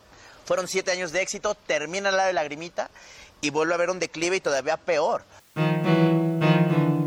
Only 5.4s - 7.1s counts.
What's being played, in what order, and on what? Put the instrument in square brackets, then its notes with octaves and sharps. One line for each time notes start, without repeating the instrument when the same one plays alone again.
[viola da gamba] D#3 F3
E3 F#3
D#3 F3
D3 E3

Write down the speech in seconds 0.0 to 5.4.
Fueron siete años de éxito, termina Lalo y Lagrimita y vuelve a haber un declive y todavía peor,